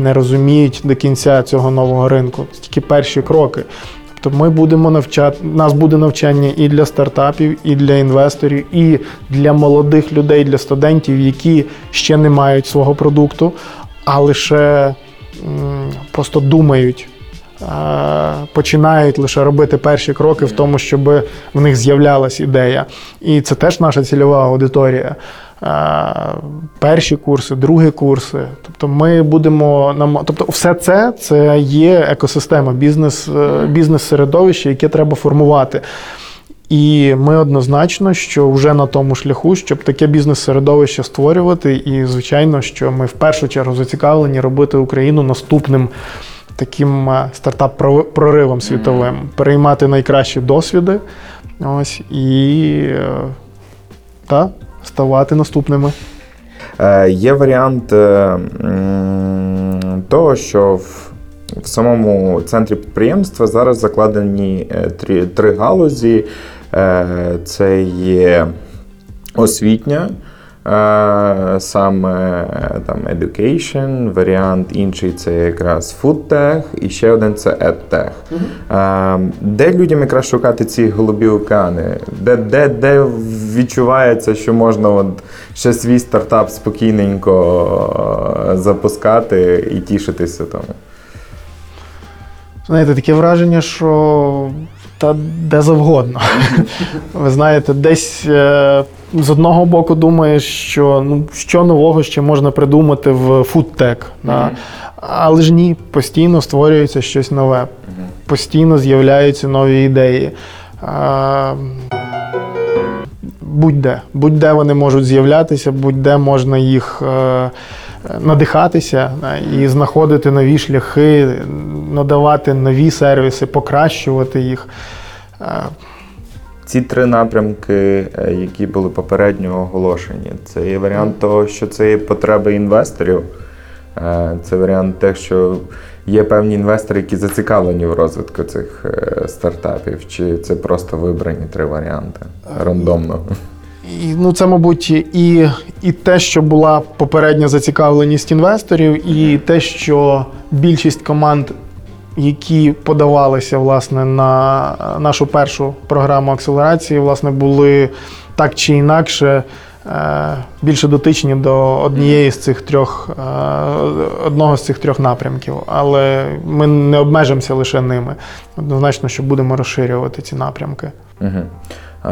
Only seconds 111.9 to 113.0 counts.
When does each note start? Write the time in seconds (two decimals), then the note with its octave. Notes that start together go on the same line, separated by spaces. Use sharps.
111.91 B2 F#5
112.13 F5
112.33 F#3 B4
112.55 A#4
112.67 A#4
112.75 C#2 B4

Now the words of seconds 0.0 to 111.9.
не розуміють до кінця цього нового ринку. Це тільки перші кроки. Тобто ми будемо навчати, нас буде навчання і для стартапів, і для інвесторів, і для молодих людей, для студентів, які ще не мають свого продукту, а лише просто думають, починають лише робити перші кроки в тому, щоб в них з'являлась ідея. І це теж наша цільова аудиторія. Перші курси, другі курси. Тобто ми будемо нам, тобто, все це це є екосистема, бізнес, е, бізнес-середовище, яке треба формувати. І ми однозначно, що вже на тому шляху, щоб таке бізнес-середовище створювати. І, звичайно, що ми в першу чергу зацікавлені робити Україну наступним таким е, стартап-проривом світовим, переймати найкращі досвіди. Ось і е, та, ставати наступними. Е, Є варіант е, того, що в, в самому центрі підприємства зараз закладені е, три, три галузі. Е, Це є освітня, саме е, там education, варіант інший це якраз foodtech, і ще один це edtech. Е, Де людям якраз шукати ці голубі океани? Де, де, де відчувається, що можна от ще свій стартап спокійненько е, запускати і тішитися тому? Знаєте, таке враження, що та де завгодно. Ви знаєте, десь е, з одного боку думаєш, що ну, що нового ще можна придумати в фудтек. Да? Але ж ні, постійно створюється щось нове, постійно з'являються нові ідеї. Е,